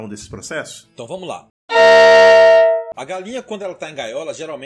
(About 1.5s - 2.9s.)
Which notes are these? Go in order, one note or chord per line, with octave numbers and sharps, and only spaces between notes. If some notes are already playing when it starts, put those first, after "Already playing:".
A#4 E5